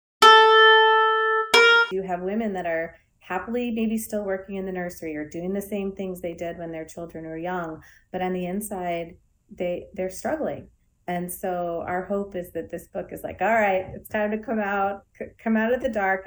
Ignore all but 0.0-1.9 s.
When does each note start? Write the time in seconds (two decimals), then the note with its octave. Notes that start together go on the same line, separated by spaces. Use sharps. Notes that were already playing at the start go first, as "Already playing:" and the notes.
0.22 A4
1.54 A#4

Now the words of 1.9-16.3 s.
you have women that are happily maybe still working in the nursery or doing the same things they did when their children were young, but on the inside, they they're struggling. And so our hope is that this book is like, all right, it's time to come out, c- come out of the dark